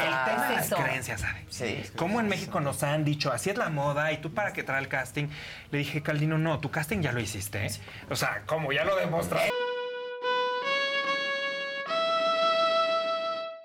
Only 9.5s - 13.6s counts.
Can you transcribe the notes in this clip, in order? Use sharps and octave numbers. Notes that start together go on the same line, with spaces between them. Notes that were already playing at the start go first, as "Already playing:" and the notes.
Already playing: B4
B4
C#5
C#5
E5